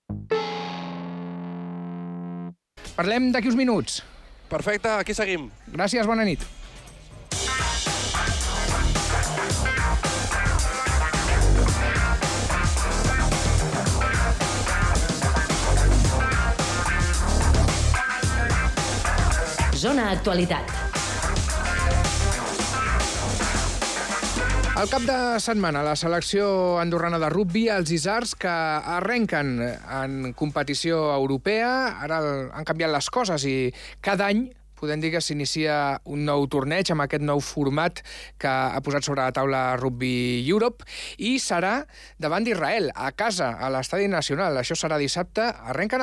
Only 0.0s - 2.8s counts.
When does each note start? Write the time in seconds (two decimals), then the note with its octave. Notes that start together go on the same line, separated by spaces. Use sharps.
0.09 G#1
0.31 F2 G#4 A4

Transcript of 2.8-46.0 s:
Parlem d'aquí uns minuts. Perfecte, aquí seguim. Gràcies, bona nit. Zona Actualitat. Al cap de setmana, la selecció andorrana de rugby, els Isars, que arrenquen en competició europea, ara han canviat les coses i cada any podem dir que s'inicia un nou torneig amb aquest nou format que ha posat sobre la taula Rugby Europe i serà davant d'Israel, a casa, a l'Estadi Nacional. Això serà dissabte. Arrenquen